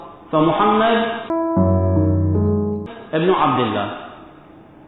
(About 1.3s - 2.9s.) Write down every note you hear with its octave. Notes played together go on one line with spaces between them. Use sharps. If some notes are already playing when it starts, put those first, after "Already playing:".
Already playing: E4
F#2
D#3
G#3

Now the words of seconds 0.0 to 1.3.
فمحمد